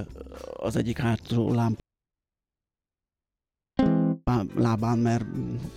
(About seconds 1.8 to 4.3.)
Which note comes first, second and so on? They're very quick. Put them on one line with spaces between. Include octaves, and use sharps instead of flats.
C4 G#3 E3